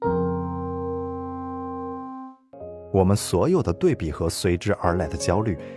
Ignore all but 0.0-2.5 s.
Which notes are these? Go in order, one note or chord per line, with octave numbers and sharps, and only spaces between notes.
F2 C#3 C4 A#4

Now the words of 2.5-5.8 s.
我们所有的对比和随之而来的焦虑，